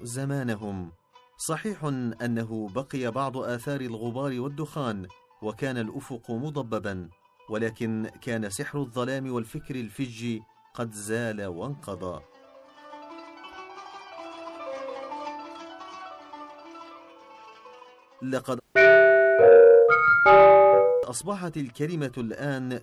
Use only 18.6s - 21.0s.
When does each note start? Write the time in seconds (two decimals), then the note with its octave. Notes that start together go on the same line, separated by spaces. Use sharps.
18.75 G4 E5 F#6 A#6 C#7 D7
19.39 A#4 B4 C#5 F5
19.88 D#6 F6 C#7
20.08 F6
20.26 G4 D5 G#5 D#6 C#7
20.73 B4